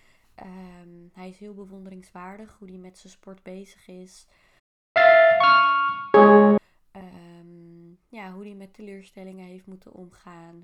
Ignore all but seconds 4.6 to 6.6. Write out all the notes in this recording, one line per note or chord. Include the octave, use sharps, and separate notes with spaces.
E5 F5 A6
C#6 F6
G#3 G#4 C#5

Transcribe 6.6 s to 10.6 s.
Ehm, ja, hoe hij met teleurstellingen heeft moeten omgaan.